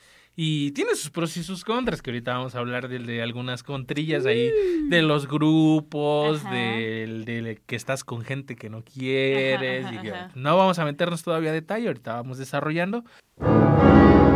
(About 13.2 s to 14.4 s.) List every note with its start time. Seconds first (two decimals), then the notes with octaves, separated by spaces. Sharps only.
13.41 F1 D2 A2 E3
13.74 F1 C#2 G2 E3 G#3 C#4